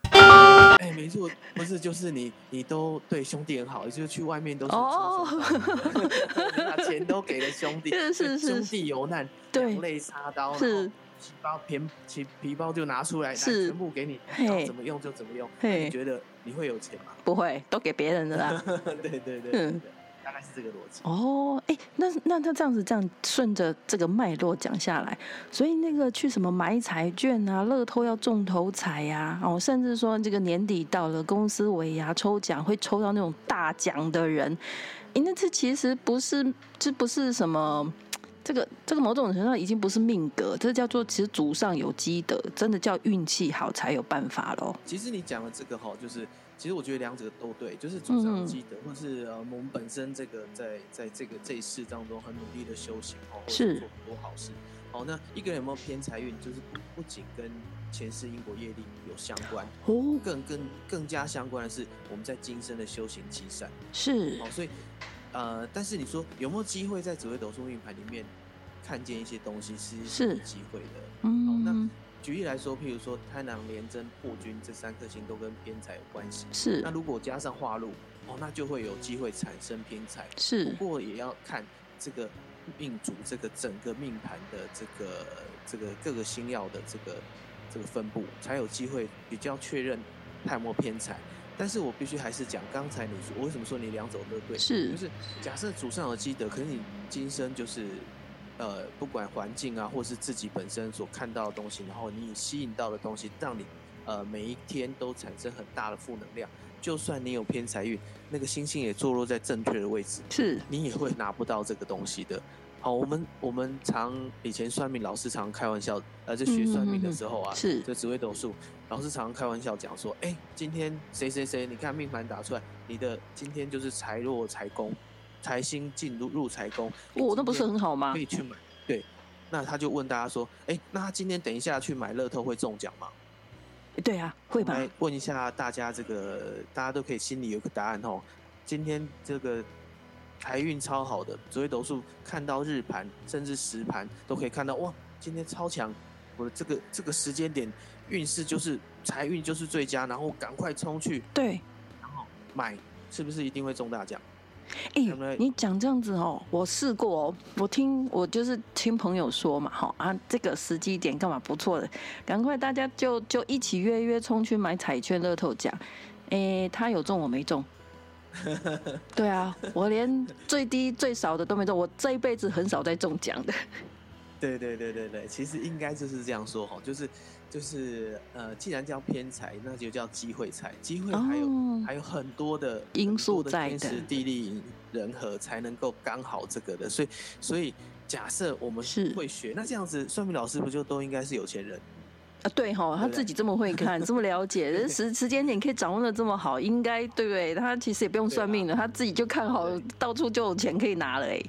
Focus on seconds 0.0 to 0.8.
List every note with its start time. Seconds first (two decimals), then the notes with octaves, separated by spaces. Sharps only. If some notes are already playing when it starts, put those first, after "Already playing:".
0.15 G4 F6
0.29 D6
0.58 F6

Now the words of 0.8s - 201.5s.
哎，没错，不是，就是你，你都对兄弟很好，就是去外面都是哦，把钱都给了兄弟，是是是，兄弟有难，两肋插刀，是皮包皮皮皮包就拿出来，是全部给你，怎么用就怎么用。你觉得你会有钱吗？不会，都给别人的啦。对对对，嗯。大概是这个逻辑哦，哎，那那他这样子这样顺着这个脉络讲下来，所以那个去什么买彩券啊，乐透要中头彩呀，哦，甚至说这个年底到了，公司尾牙抽奖会抽到那种大奖的人，哎，那这其实不是，这不是什么，这个这个某种程度上已经不是命格，这叫做其实祖上有积德，真的叫运气好才有办法喽。其实你讲的这个哈，就是。其实我觉得两者都对，就是祖上积德，嗯、或是呃我们本身这个在在这个这一世当中很努力的修行哦，是做很多好事。好，那一个人有没有偏财运，就是不不仅跟前世因果业力有相关，哦，更更更加相关的是我们在今生的修行积善。是，好，所以呃，但是你说有没有机会在紫微斗数命盘里面看见一些东西，其实是有机会的。嗯，好，那。举例来说，譬如说贪狼、廉贞、破军这三颗星都跟偏财有关系。是。那如果加上化禄，哦，那就会有机会产生偏财。是。不过也要看这个命主这个整个命盘的这个这个各个星耀的这个这个分布，才有机会比较确认他有没有偏财。但是我必须还是讲，刚才你说，我为什么说你两种都对？是。就是假设祖上有积德，可是你今生就是。呃，不管环境啊，或是自己本身所看到的东西，然后你吸引到的东西，让你呃每一天都产生很大的负能量。就算你有偏财运，那个星星也坐落在正确的位置，是你也会拿不到这个东西的。好，我们我们常以前算命老师常开玩笑，呃，在学算命的时候啊，是就紫微斗数，老师常开玩笑讲说，哎，今天谁谁谁，你看命盘打出来，你的今天就是财弱财宫。财星进入入财宫，哦，那不是很好吗？可以去买，对。那他就问大家说：“哎、欸，那他今天等一下去买乐透会中奖吗？”对啊，会吧。来问一下大家，这个大家都可以心里有个答案哦。今天这个财运超好的，紫微斗数看到日盘甚至时盘都可以看到，哇，今天超强！我的这个这个时间点运势就是财运就是最佳，然后赶快冲去，对，然后买，是不是一定会中大奖？哎、欸，你讲这样子哦，我试过哦，我听我就是听朋友说嘛，哈啊，这个时机点干嘛不错的，赶快大家就就一起约约冲去买彩券乐透奖，哎、欸，他有中我没中，对啊，我连最低最少的都没中，我这一辈子很少在中奖的。对对对对对，其实应该就是这样说哈，就是就是呃，既然叫偏财，那就叫机会财。机会还有、哦、还有很多的因素在的，天时地利人和才能够刚好这个的。所以所以假设我们是会学，那这样子算命老师不就都应该是有钱人？啊，对哈，他自己这么会看， 这么了解，时时间点可以掌握的这么好，应该对不对？他其实也不用算命的，他自己就看好，到处就有钱可以拿了哎。